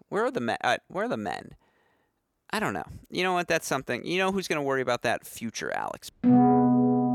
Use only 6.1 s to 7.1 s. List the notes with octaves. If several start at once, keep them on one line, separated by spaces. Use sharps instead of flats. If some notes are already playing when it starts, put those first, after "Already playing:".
C3 G#3 B3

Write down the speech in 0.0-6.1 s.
Where are the men? Uh, where are the men? I don't know. You know what? That's something. You know who's going to worry about that? Future Alex.